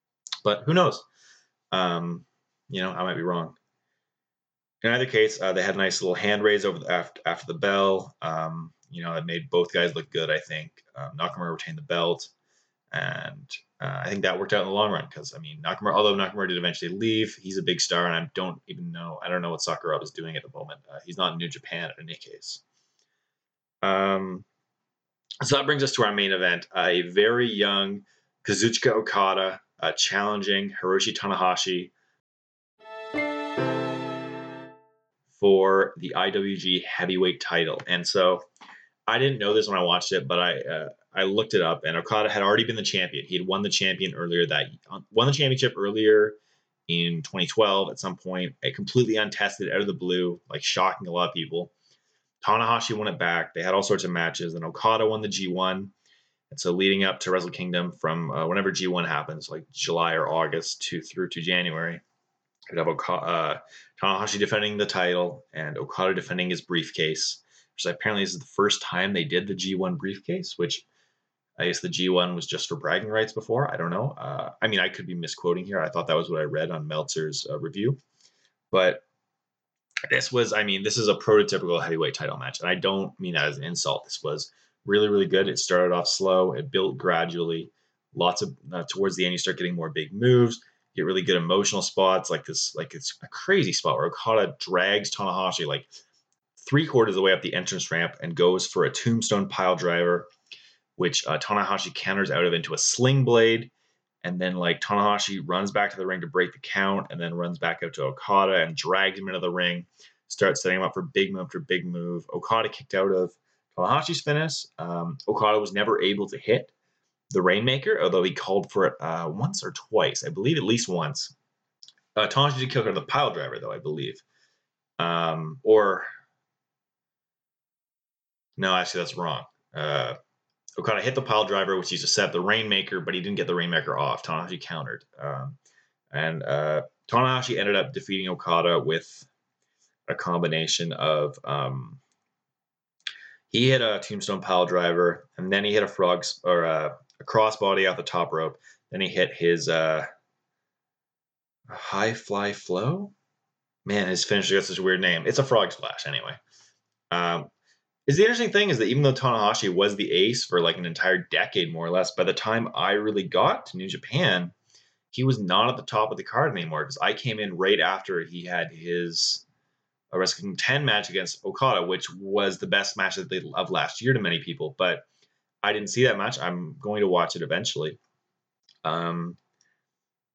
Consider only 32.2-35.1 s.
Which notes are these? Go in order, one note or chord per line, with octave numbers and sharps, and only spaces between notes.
A4 E5 A5
D4 D5 C7
C3 E3 C4